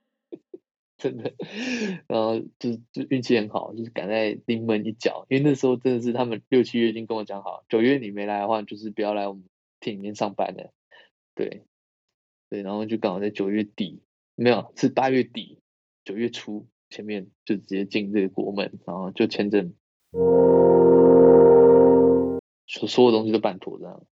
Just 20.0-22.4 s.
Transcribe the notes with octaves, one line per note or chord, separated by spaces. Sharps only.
F2 C3 F3 A#4